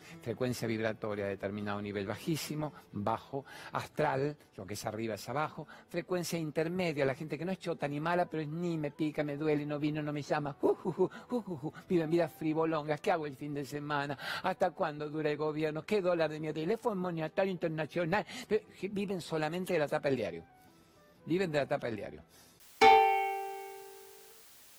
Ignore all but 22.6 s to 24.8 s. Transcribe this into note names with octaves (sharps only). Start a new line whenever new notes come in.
G4 A4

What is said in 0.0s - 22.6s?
Frecuencia vibratoria a determinado nivel bajísimo, bajo, astral, lo que es arriba es abajo, frecuencia intermedia, la gente que no es chota ni mala, pero es ni me pica, me duele, no vino, no me llama, viven vidas frivolongas, ¿qué hago el fin de semana? ¿Hasta cuándo dura el gobierno? ¿Qué dólar de mi teléfono monetario internacional? Viven solamente de la tapa del diario. Viven de la tapa del diario.